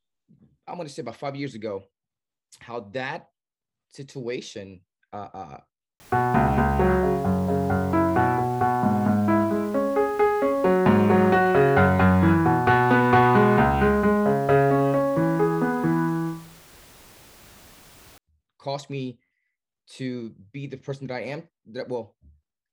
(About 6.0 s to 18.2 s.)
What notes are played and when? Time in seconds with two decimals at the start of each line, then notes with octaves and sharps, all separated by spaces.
6.12 B2
6.34 C#2
6.58 C#2
6.79 F#3
7.03 C#3
7.25 F#2
7.48 C#3
7.70 F#2
7.93 E4
8.16 B2
8.38 B2
8.61 B2
8.83 G#2
9.06 G#2
9.28 E4
9.51 G#3
9.74 C#4
9.96 G#4
10.19 G#4
10.42 C#4
10.64 F#3
10.86 G#2
11.10 F#3
11.32 F#4
11.55 C#3
11.77 F#2
11.99 F#2
12.22 E3
12.45 B2
12.67 B2
12.91 B3
13.13 B2
13.35 G#3
13.58 C#2
13.81 G#3
14.03 G#3
14.26 C#3
14.49 C#3
14.71 C#4
14.94 C#4
15.16 E3
15.39 G#4
15.61 B3
15.83 E3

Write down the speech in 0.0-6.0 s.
I'm going to say about five years ago how that situation uh, uh,